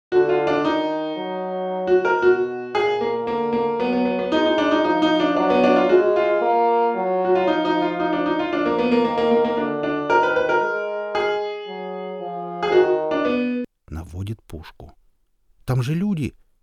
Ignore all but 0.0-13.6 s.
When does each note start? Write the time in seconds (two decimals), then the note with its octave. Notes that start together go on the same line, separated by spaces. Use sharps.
0.12 D3 F#4
0.29 F4
0.47 D4
0.64 D#3 D#4
1.16 F#3
1.87 F#4
2.05 A#4
2.22 B2 F#4
2.74 A#2 G#4
3.01 A#3
3.26 D3 A#3
3.53 A#3
3.79 F#3 B3
3.93 B3
4.05 B3
4.19 B3
4.32 G#3 D#4
4.46 D#4
4.58 D4
4.71 D#4
4.84 F3 D#4
5.02 D#4
5.20 D4
5.36 F#3 D4
5.50 B3
5.64 D4
5.76 F4
5.89 G#3 F#4
6.16 F4
6.41 A#3
6.95 F#3
7.25 F#4
7.35 F4
7.47 F3 D#4
7.65 D#4
7.82 F4
8.00 D#4
8.13 D4
8.26 D#4
8.39 F4
8.52 F3 D4
8.65 A#3
8.79 B3
8.91 A#3
9.05 D#3 A#3
9.18 A#3
9.31 A#3
9.44 A#3
9.57 D3 D4
9.83 D4
10.10 D#3 A#4
10.23 B4
10.36 B4
10.49 A#4
10.61 G#3
11.15 G#4
11.67 F#3
12.20 F3
12.63 G#4
12.71 D#3 F#4
13.11 D4
13.25 B3